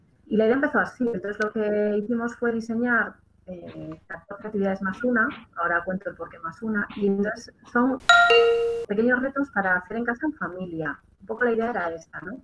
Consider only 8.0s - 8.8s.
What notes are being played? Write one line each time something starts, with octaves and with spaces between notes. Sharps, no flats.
F5 F6
A#4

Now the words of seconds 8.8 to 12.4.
pequeños retos para hacer en casa en familia. Un poco la idea era esta, ¿no?